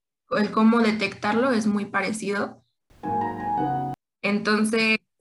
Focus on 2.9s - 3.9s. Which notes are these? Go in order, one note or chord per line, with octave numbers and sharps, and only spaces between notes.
G#2 F#3 A#3 G#5
A#5
G#5
C#3 F#3 B3 D#4 F#5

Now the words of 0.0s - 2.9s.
el cómo detectarlo es muy parecido.